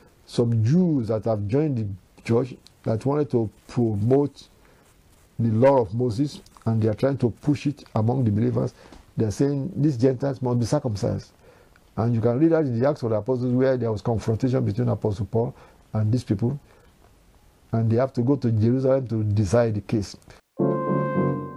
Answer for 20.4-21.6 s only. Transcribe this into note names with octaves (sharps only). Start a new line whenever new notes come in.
D3 F#3 A3 C#4 F4 C5
D3 F#3 A3 C#4 F4
F#2 C#3 F#3 B3 D4